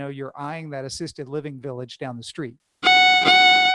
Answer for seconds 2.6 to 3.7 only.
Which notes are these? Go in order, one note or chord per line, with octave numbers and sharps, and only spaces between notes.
F#5
F#5